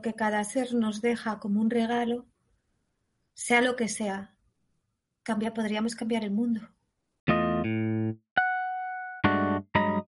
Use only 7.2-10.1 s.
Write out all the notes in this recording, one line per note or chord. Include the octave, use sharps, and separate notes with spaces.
E2 A3 F4 D#5
A2
F#5
G2 G#3 A3 D4 F#4
G2 F#3 G#3 D#5 A#5 B5